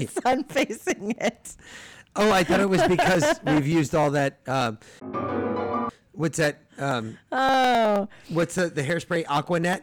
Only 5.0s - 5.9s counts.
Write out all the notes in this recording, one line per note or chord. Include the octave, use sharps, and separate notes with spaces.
G#1
G2 B2 C#4 D4 C#6 D6
B3 E4 F4 G#4 A#4
G#3
A#4 D5 F5 F#5 G#5 B5
E2 A#2 C#6 D6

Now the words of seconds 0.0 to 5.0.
of the sun facing it. Oh, I thought it was because we've used all that um,